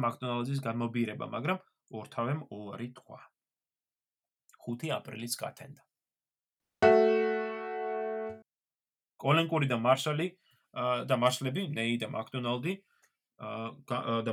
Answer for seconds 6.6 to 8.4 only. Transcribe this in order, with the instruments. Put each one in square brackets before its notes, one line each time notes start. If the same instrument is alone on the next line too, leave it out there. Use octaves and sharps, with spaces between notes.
[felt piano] A3 F#4 E5